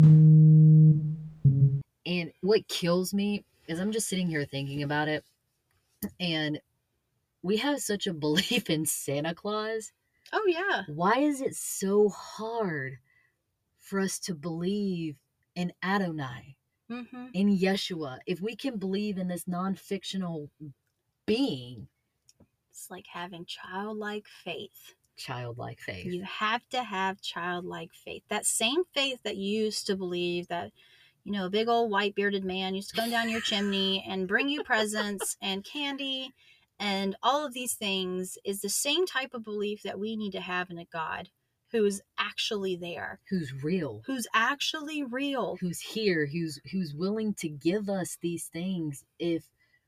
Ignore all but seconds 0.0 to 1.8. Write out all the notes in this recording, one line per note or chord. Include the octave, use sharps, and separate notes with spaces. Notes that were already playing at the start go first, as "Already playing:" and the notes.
Already playing: D#3
C#3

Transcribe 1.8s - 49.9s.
And what kills me is I'm just sitting here thinking about it, and we have such a belief in Santa Claus. Oh yeah. Why is it so hard for us to believe in Adonai, Mm-hmm. in Yeshua? If we can believe in this non fictional being, It's like having childlike faith. Childlike faith. You have to have childlike faith. That same faith that you used to believe that, you know, a big old white bearded man used to come down your chimney and bring you presents and candy and all of these things is the same type of belief that we need to have in a God who is actually there, who's real, who's actually real. who's here, who's who's willing to give us these things if